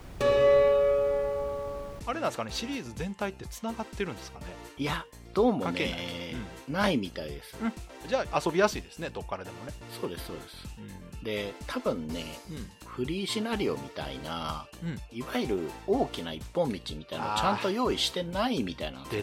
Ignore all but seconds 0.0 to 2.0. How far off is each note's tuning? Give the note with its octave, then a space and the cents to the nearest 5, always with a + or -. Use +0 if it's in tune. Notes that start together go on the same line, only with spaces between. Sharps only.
C#4 +40 G#4 +25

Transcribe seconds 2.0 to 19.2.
あれなんですかね、シリーズ全体って繋がってるんですかね？いや、どうもね、ないみたいです。じゃあ遊びやすいですね、どっからでもね。そうです、そうです。うん。で、多分ね、フリーシナリオみたいな、うん。うん。いわゆる大きな一本道みたいなちゃんと用意してないみたいなんですね。